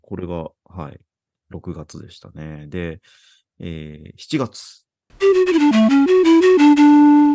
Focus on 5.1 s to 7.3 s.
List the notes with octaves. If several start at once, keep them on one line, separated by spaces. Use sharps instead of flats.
G4
F#4
F#4
E4
D4
A3
C#4
F#4
E4
F#4
D4
D4